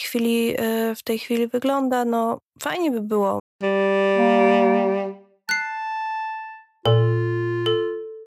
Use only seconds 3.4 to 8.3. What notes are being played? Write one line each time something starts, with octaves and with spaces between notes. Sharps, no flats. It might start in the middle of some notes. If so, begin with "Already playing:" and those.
G3
A#3
A5 F#6 C7
A#2 F4 A4
A4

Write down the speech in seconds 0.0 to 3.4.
chwili w tej chwili wygląda. No, fajnie by było.